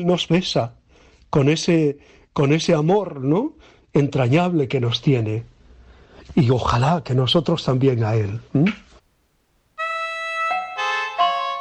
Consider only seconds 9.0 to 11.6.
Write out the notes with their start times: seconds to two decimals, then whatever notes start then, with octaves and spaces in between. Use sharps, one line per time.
9.80 E5
10.51 F#5
10.78 G#4 A4 C5
11.18 C#5 F5 C6